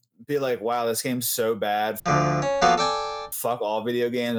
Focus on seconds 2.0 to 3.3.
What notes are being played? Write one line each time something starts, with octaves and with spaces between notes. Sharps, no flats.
D2 D3 F3
C#4
F3 A#3 B3 F#4 A4 F5
A4 D5 G5 G#5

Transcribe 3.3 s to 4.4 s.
Fuck all video games.